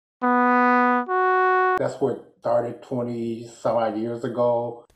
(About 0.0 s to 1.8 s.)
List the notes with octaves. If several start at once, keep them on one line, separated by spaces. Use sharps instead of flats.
B3
F#4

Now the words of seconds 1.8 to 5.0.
That's where it started 20 some odd years ago.